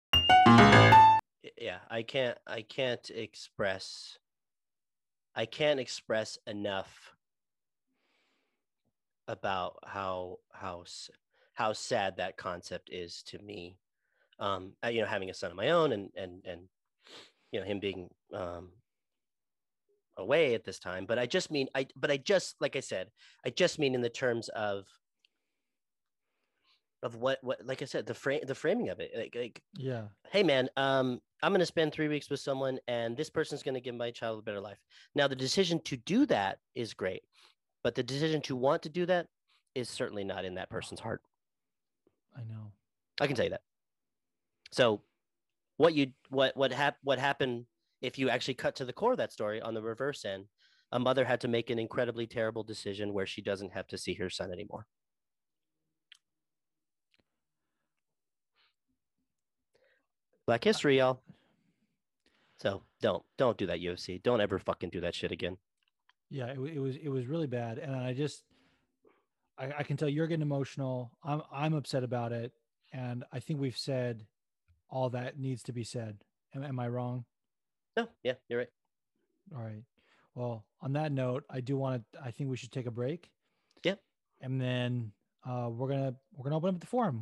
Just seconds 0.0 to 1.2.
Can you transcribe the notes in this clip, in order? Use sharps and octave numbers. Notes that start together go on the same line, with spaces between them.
F7
F#5
A#2
C#2
A1
A5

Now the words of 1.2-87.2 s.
yeah i can't i can't express i can't express enough about how how how sad that concept is to me. Um uh, you know having a son of my own and and and you know him being um away at this time but i just mean i but i just like i said i just mean in the terms of of what what like i said the frame the framing of it. Like, like Yeah. hey man um i'm going to spend three weeks with someone and this person's going to give my child a better life. Now the decision to do that is great but the decision to want to do that is certainly not in that person's heart. I know. i can tell you that. So what you what what hap- what happened if you actually cut to the core of that story on the reverse end a mother had to make an incredibly terrible decision where she doesn't have to see her son anymore. Black history y'all. So don't don't do that ufc don't ever fucking do that shit again Yeah, it, it was it was really bad, and I just I, I can tell you're getting emotional. I'm I'm upset about it, and I think we've said all that needs to be said. Am, am I wrong? no yeah you're right All right. Well, on that note, I do want to. I think we should take a break. Yeah. And then uh, we're gonna we're gonna open up the forum.